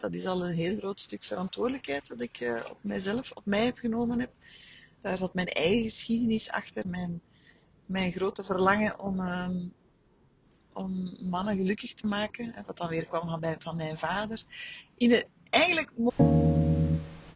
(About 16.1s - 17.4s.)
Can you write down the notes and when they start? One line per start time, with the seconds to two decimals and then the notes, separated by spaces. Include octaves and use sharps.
16.19 E2 D#3 A#3 C#4